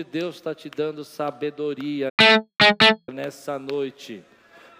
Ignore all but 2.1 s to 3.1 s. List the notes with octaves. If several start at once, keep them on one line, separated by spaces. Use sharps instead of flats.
A3
G#3
A3